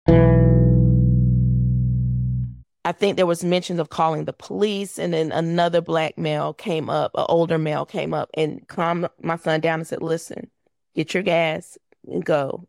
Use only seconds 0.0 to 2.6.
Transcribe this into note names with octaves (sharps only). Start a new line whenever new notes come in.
B1 E3